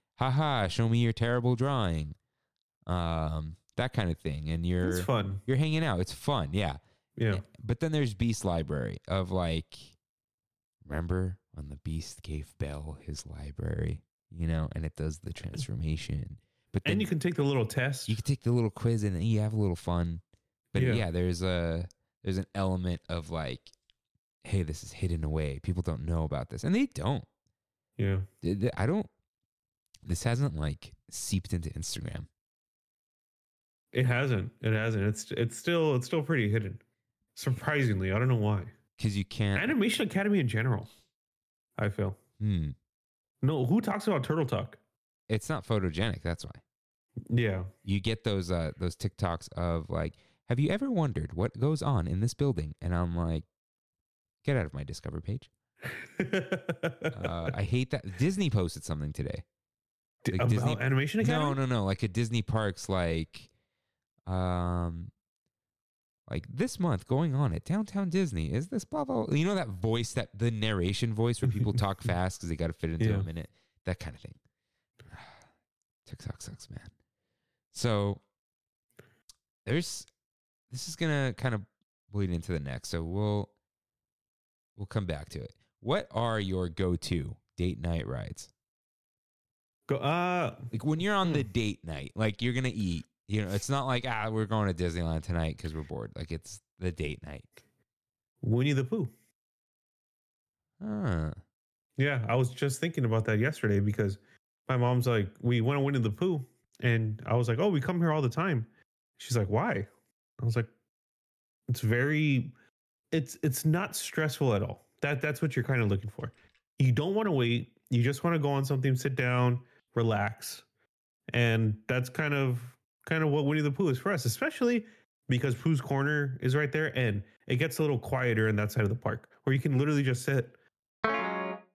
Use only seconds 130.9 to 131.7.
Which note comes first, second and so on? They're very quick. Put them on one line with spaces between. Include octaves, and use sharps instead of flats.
A3 C#4 F4 F#3 G#3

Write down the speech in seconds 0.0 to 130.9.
haha, show me your terrible drawing. Um, that kind of thing. And you're It's fun. you're hanging out. It's fun, yeah. Yeah. But then there's Beast Library of like, remember when the Beast gave Belle his library, you know, and it does the transformation. But then And you can take the little test. you can take the little quiz and then you have a little fun. But yeah. Yeah. there's a there's an element of like, hey, this is hidden away. People don't know about this, and they don't. yeah. I don't. This hasn't like seeped into Instagram. It hasn't. It hasn't. It's it's still it's still pretty hidden. Surprisingly, I don't know why. because you can't. Animation Academy in general, I feel. Hmm, No, who talks about Turtle Talk? it's not photogenic. That's why Yeah. you get those uh those TikToks of like, have you ever wondered what goes on in this building? And I'm like, get out of my Discover page. Uh, I hate that Disney posted something today. Like about Disney- Animation Academy? No, no, no. Like a Disney parks, like, um, like this month going on at Downtown Disney is this blah blah. blah. You know that voice, that the narration voice where people talk fast because they got to fit into Yeah. a minute. That kind of thing. TikTok sucks, man. So there's this is gonna kind of bleed into the next. So we'll we'll come back to it. What are your go-to date night rides? Go, uh, Like when you're on the Hmm. date night, like you're gonna eat. You know, it's not like ah, we're going to Disneyland tonight because we're bored. Like it's the date night. Winnie the Pooh. Ah, Yeah, I was just thinking about that yesterday because my mom's like, we went to Winnie the Pooh, and I was like, oh, we come here all the time. She's like, why? I was like, it's very, it's it's not stressful at all. That that's what you're kind of looking for. You don't want to wait. You just want to go on something, sit down, relax, and that's kind of kind of what Winnie the Pooh is for us, especially because Pooh's Corner is right there, and it gets a little quieter in that side of the park where you can literally just sit